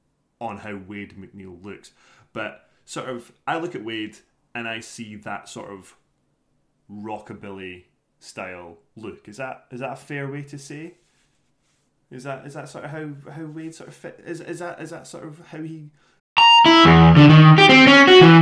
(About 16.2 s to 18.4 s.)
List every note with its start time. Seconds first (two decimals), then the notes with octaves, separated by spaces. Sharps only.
16.38 A#5
16.66 E4
16.85 E2
17.17 D3
17.29 D#3
17.58 G4
17.69 C4
17.87 C#4
18.08 F#4
18.21 E3